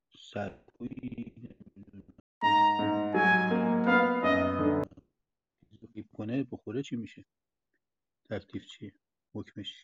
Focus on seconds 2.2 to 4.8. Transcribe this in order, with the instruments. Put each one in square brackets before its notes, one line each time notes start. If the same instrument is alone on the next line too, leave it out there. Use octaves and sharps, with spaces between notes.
[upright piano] G#2 [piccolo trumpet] A#5
[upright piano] G#2
[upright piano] F#3 [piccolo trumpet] G#5
[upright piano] A#3
[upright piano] B3 [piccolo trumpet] F5
[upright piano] F#2 [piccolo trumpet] D#5
[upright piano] D3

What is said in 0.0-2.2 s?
سرکوی